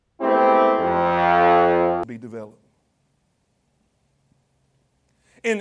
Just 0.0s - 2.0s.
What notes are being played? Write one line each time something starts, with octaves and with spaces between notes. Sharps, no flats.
G#3 A3 B3 C4 E4 G4
F2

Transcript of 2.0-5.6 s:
be developed. In,